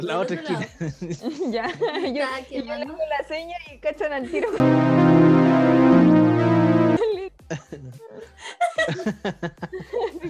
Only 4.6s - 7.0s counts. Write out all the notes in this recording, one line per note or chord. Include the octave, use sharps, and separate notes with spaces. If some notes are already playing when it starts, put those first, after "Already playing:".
Already playing: C3 E3 C4 D#4
F4
E4
A#2 F3 D#4
E4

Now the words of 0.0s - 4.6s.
la otra esquina. ya. Yo, yo le hago la seña y cachan al tiro con